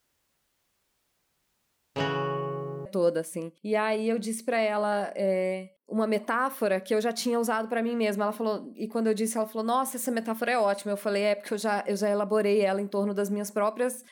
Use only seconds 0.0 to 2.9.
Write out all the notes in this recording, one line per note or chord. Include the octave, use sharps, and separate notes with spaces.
C#3 E3 F#4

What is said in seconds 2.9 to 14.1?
toda, assim. E aí eu disse pra ela. é, uma metáfora que eu já tinha usado pra mim mesma. Ela falou, e quando eu disse, ela falou: "Nossa, essa metáfora é ótima". Eu falei: "É porque eu já eu já elaborei ela em torno das minhas próprias